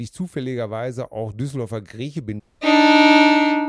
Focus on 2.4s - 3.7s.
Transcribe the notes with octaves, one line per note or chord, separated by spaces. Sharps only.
D4 D#4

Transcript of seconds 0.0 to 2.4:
ich zufälligerweise auch Düsseldorfer Grieche bin,